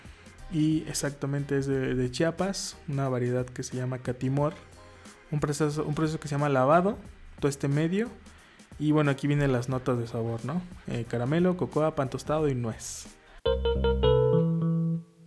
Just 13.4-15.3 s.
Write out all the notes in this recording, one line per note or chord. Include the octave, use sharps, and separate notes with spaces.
C2 A#4 C5
A#4
C2
A#4
C3 A4 B4
E3
E3